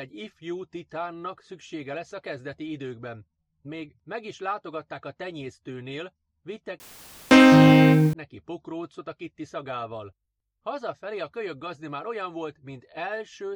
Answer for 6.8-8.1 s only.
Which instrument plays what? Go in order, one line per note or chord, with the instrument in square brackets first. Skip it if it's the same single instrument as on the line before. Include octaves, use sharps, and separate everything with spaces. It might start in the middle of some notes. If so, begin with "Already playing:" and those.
[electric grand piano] C4 D#4 C5
[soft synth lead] D#3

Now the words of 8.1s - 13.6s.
neki pokrócot a Kitti szagával. Hazafelé a kölyök gazdi már olyan volt, mint első